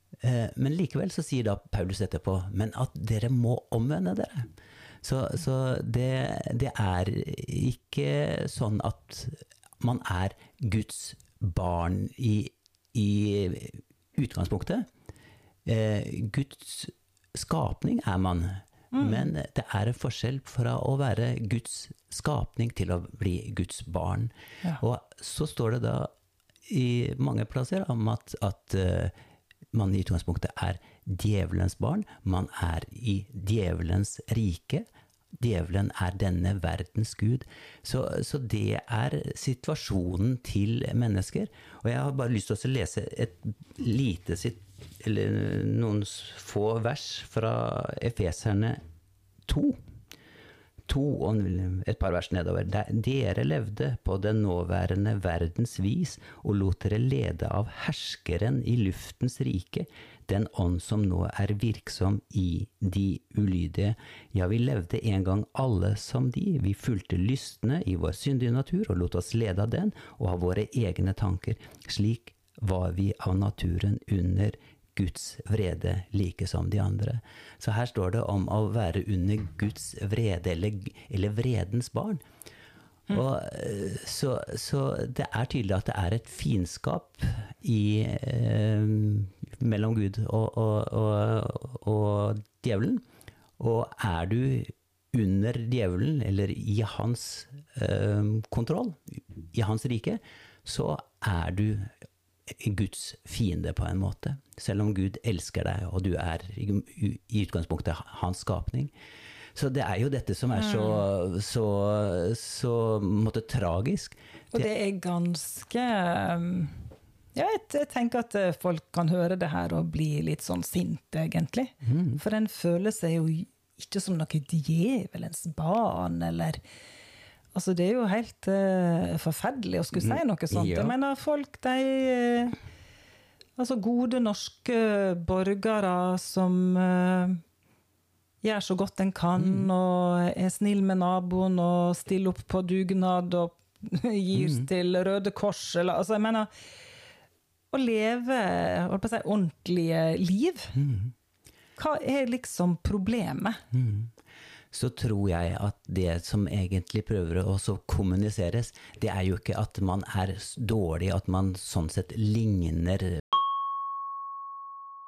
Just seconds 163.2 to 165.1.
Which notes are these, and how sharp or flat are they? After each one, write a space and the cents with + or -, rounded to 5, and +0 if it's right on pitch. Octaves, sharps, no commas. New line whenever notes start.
C#6 -10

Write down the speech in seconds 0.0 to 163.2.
Men likevel så sier da Paulus etterpå men at dere må omvende dere. Så, så det, det er ikke sånn at man er Guds barn i i utgangspunktet. Eh, Guds skapning er man, mm. men det er en forskjell fra å være Guds skapning til å bli Guds barn. Ja. Og så står det da i mange plasser om at, at uh, man i utgangspunktet er djevelens barn. Man er i djevelens rike. Djevelen er denne verdens gud. Så, så, det er situasjonen til mennesker. Og jeg har bare lyst til å lese et lite sitt, eller noen få vers fra Efeserne 2 to og et par vers nedover. Dere levde på den nåværende verdens vis og lot dere lede av herskeren i luftens rike, den ånd som nå er virksom i de ulydige. Ja, vi levde en gang alle som de, vi fulgte lystne i vår syndige natur og lot oss lede av den og av våre egne tanker. Slik var vi av naturen under Guds vrede like som de andre. Så her står det om å være under Guds vrede, eller, eller vredens barn. Mm. Og, eh, så, så, det er tydelig at det er et fiendskap i, eh, mellom Gud og, og, og, og, djevelen. Og er du under djevelen, eller i hans eh, kontroll, i hans rike, så er du Guds fiende, på en måte. Selv om Gud elsker deg, og du er i utgangspunktet hans skapning. Så det er jo dette som er så, mm. så, så måte, tragisk. Og det er ganske um, Ja, jeg, tenker at eh, folk kan høre det her og bli litt sånn sinte, egentlig. Mm. For en føler seg jo ikke som noe djevelens barn, eller Altså, det er jo helt uh, forferdelig å skulle si mm, noe sånt. Ja. Jeg mener, folk, de uh, Altså gode norske borgere som uh, gjør så godt en kan, mm. og er snill med naboen og stiller opp på dugnad og gir mm. til Røde Kors, eller altså, jeg mener Å leve holdt på å si, ordentlige liv. Mm. Hva er liksom problemet? Mm så tror jeg at det som egentlig prøver å kommuniseres, det er jo ikke at man er dårlig, at man sånn sett ligner